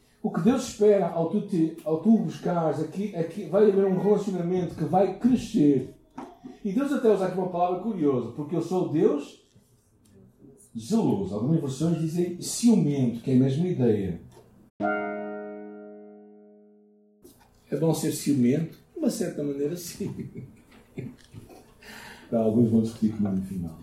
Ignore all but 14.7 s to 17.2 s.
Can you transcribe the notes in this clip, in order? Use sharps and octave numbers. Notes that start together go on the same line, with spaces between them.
G#3 D#4 D#5 F5 F#5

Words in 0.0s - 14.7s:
o que Deus espera ao tu, te, ao tu buscares aqui é que vai haver um relacionamento que vai crescer. E Deus até usa aqui uma palavra curiosa, porque eu sou Deus zeloso. Algumas versões dizem ciumento, que é a mesma ideia.